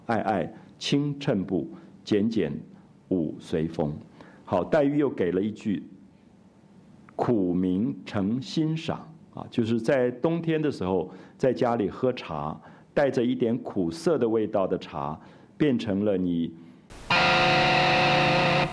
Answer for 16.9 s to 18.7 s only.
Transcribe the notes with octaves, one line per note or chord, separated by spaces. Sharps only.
D2 F3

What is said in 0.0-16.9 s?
爱爱轻衬步，简简舞随风。好，黛玉又给了一句苦茗成欣赏啊，就是在冬天的时候，在家里喝茶，带着一点苦涩的味道的茶，变成了你。